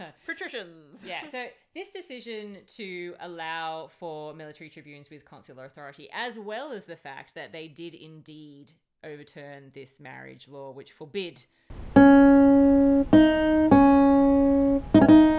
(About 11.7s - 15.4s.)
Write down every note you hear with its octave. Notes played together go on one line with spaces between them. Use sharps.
C#4
D#4
C#4
D#4
C#4
D#4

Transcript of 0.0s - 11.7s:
Patricians. Yeah, so this decision to allow for military tribunes with consular authority, as well as the fact that they did indeed overturn this marriage law, which forbid